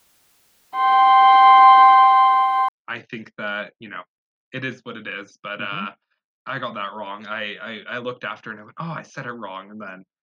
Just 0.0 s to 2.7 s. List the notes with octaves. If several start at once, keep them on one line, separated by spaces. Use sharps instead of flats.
G5 C6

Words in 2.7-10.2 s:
I think that you know it is what it is. But Mhm. uh, I got that wrong. I, I I looked after and I went, oh, I said it wrong, and then